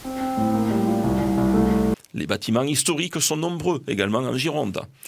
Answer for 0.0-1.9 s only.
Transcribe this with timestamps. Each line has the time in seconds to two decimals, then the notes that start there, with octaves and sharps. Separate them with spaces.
0.05 C4
0.21 C4
0.37 A2
0.54 A#3
0.71 G3
0.87 F4
1.04 C2
1.20 C2
1.37 C2
1.54 A3